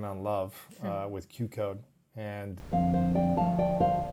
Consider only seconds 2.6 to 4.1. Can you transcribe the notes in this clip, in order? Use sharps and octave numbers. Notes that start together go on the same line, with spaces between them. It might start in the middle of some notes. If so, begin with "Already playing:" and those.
F2 D3 F3 C4 C5 F5
C5 F5
D5 G5
D2 C3 F3 A3 F5 A5
D5 G5
C5 F5